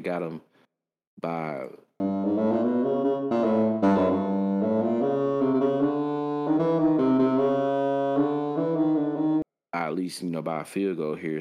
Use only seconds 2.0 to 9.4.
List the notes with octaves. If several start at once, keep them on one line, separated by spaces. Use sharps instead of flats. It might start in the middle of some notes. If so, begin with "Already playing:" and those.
Already playing: G2
G#2
A2
A#2
B2
C#3
C#3
A#2
A2
G2
F#2
G2
A2
A#2
C#3
C3
C3
C#3
D3
D#3
E3
D#3
C3
C3
C#3
D3
E3
D#3
D3
D#3